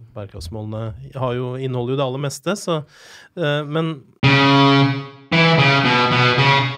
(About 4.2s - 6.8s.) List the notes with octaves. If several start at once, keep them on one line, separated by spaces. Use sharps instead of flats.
C#3
E3
C#3
B2
B2
C#3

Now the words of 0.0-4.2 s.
bærekraftsmålene har jo, inneholder jo det aller meste. Så, men